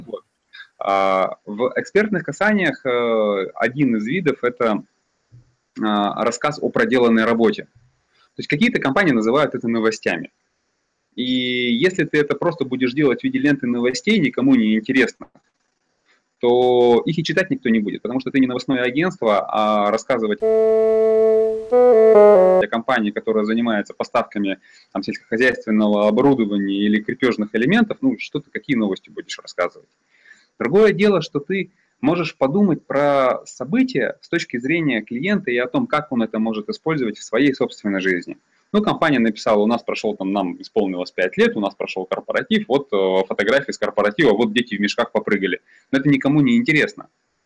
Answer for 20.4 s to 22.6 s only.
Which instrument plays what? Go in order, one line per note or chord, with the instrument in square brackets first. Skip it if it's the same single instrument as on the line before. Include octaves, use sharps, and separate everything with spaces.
[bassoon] A3
B3
A3
G#3
F#3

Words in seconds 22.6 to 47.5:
о компании, которая занимается поставками там, сельскохозяйственного оборудования или крепежных элементов, ну что ты, какие новости будешь рассказывать. Другое дело, что ты можешь подумать про события с точки зрения клиента и о том, как он это может использовать в своей собственной жизни. Ну, компания написала, у нас прошел, там, нам исполнилось 5 лет, у нас прошел корпоратив, вот э, фотографии с корпоратива, вот дети в мешках попрыгали. Но это никому не интересно